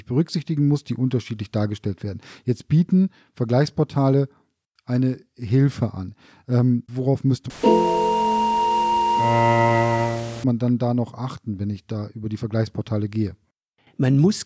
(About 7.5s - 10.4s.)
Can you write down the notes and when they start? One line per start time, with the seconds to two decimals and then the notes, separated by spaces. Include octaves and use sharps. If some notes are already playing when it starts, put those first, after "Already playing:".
7.63 F3 A3 B4 A#5
9.21 A#2